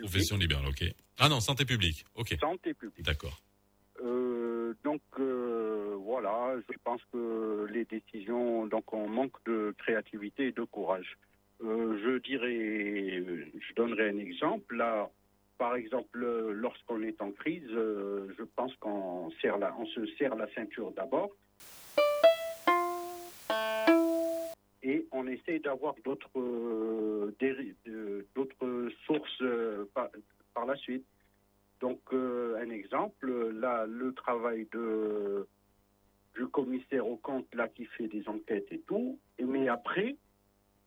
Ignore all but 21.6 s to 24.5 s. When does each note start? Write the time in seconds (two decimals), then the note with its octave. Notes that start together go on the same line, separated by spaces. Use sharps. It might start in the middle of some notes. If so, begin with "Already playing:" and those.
21.98 D5
22.24 E5
22.67 F4
23.50 A3
23.87 E4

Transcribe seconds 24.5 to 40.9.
et on essaie d'avoir d'autres, euh, d'autres sources par, la suite. Donc, un exemple, là, le travail de du commissaire au compte là qui fait des enquêtes et tout. Mais après,